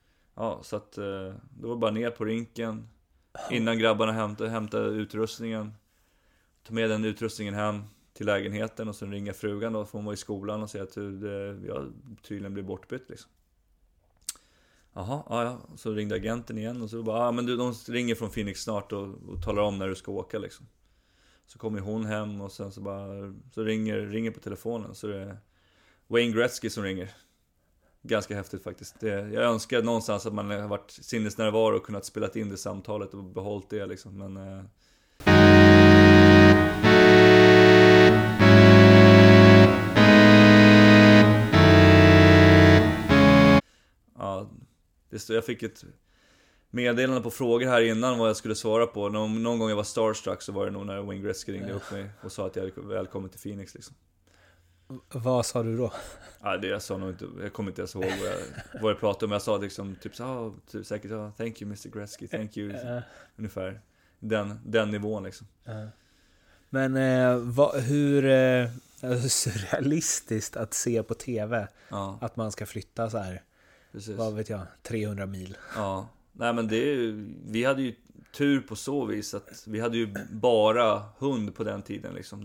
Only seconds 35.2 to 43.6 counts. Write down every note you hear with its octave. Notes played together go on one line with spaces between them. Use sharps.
F#2 D#3 G#3 D#4 F#4
A2 F#3 A3 D#4 F#4
G#2 F#3 C#4 E4
A2 G#3 B3 D#4
F#2 D#3 A3 E4
E2 C#3 G#3 C#4